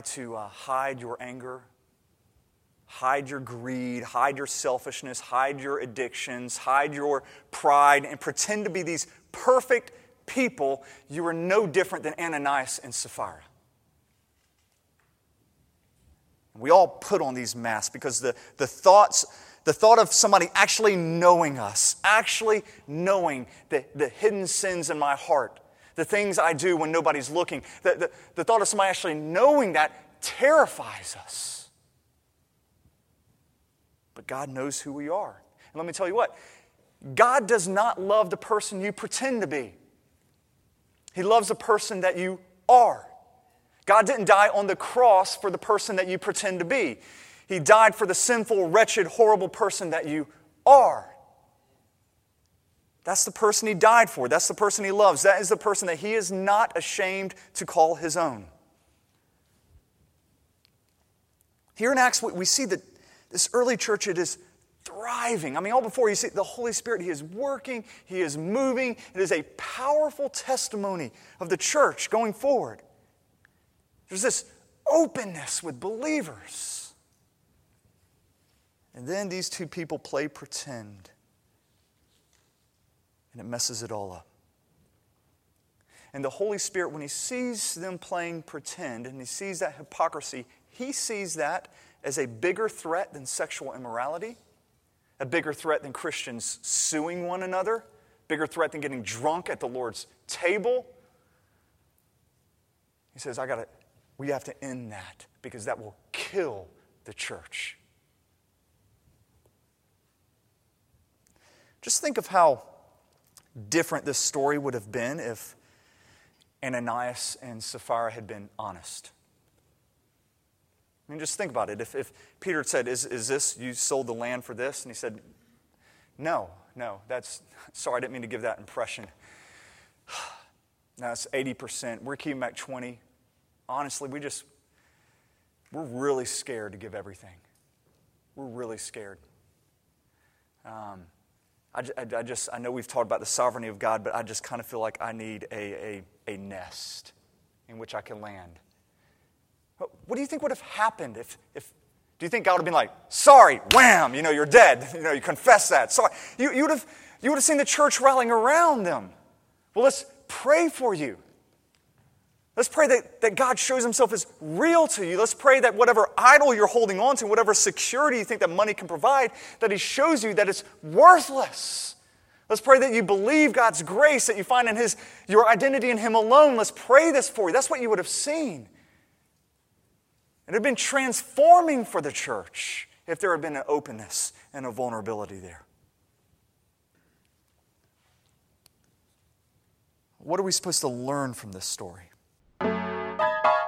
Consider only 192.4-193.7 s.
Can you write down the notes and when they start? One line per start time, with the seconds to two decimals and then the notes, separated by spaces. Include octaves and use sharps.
192.61 F#2 A3
193.19 D#5 A5 B5 G#6
193.44 D#5 F5 G#5 A5 B5 C#6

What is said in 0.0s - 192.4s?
to uh, hide your anger, hide your greed, hide your selfishness, hide your addictions, hide your pride, and pretend to be these perfect people, you are no different than Ananias and Sapphira. We all put on these masks because the, the thoughts the thought of somebody actually knowing us, actually knowing the, the hidden sins in my heart, the things I do when nobody's looking, the, the, the thought of somebody actually knowing that terrifies us. But God knows who we are. And let me tell you what God does not love the person you pretend to be, He loves the person that you are. God didn't die on the cross for the person that you pretend to be. He died for the sinful, wretched, horrible person that you are. That's the person he died for. That's the person he loves. That is the person that he is not ashamed to call his own. Here in Acts, we see that this early church, it is thriving. I mean, all before you see the Holy Spirit, He is working, He is moving. It is a powerful testimony of the church going forward. There's this openness with believers. And then these two people play pretend, and it messes it all up. And the Holy Spirit, when He sees them playing pretend and He sees that hypocrisy, He sees that as a bigger threat than sexual immorality, a bigger threat than Christians suing one another, bigger threat than getting drunk at the Lord's table. He says, I got to, we have to end that because that will kill the church. Just think of how different this story would have been if Ananias and Sapphira had been honest. I mean, just think about it. If, if Peter had said, is, is this, you sold the land for this? And he said, No, no, that's, sorry, I didn't mean to give that impression. Now it's 80%. We're keeping back 20. Honestly, we just, we're really scared to give everything. We're really scared. Um, I, I, I, just, I know we've talked about the sovereignty of God, but I just kind of feel like I need a, a, a nest in which I can land. What do you think would have happened if, if do you think God would have been like, sorry, wham, you know, you're dead. You know, you confess that. Sorry. You, you, would have, you would have seen the church rallying around them. Well, let's pray for you. Let's pray that, that God shows himself as real to you. Let's pray that whatever idol you're holding on to, whatever security you think that money can provide, that he shows you that it's worthless. Let's pray that you believe God's grace, that you find in his, your identity in him alone. Let's pray this for you. That's what you would have seen. It had been transforming for the church if there had been an openness and a vulnerability there. What are we supposed to learn from this story?